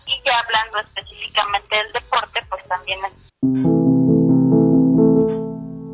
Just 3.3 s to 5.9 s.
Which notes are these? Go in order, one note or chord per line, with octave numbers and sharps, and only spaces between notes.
C3
E3 A3
C3
E3 A3
C3
E3 A3
C3
E3 A3
A3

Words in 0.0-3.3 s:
Y ya hablando específicamente del deporte, pues también